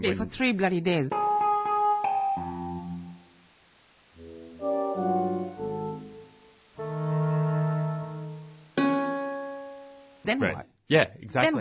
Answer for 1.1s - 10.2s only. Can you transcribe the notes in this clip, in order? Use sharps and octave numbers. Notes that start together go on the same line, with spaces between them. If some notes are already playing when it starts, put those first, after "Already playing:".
G#4
G#4
G#4
G5
F2
E2
C#4 G4 A#4 D5
G2 F#3 F4 F#5
G#1 A4
D#3 A3
C#4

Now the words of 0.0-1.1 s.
Yeah, for three bloody days.